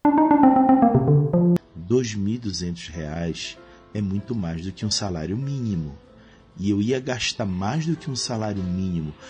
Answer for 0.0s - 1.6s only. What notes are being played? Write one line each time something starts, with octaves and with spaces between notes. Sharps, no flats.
D4
D#4
D4
C4
C4
C4
A#3
C3
D3
F3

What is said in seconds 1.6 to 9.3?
R$ 2.200 é muito mais do que um salário mínimo. E eu ia gastar mais do que um salário mínimo